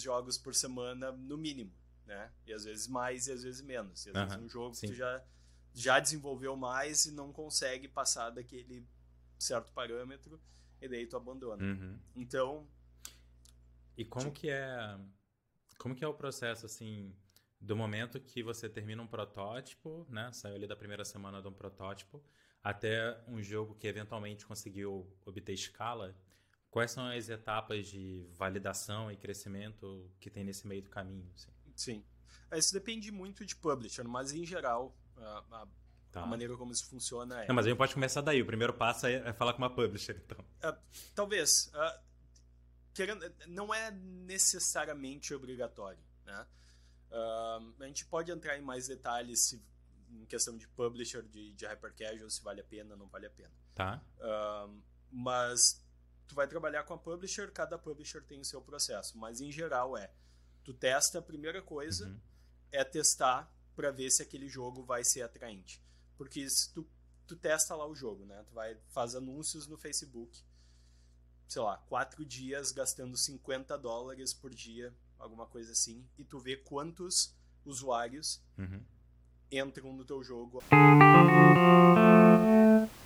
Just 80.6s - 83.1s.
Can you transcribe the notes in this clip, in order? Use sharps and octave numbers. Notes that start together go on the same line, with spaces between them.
D3 G#4
G4
F3
F#4
F3
A3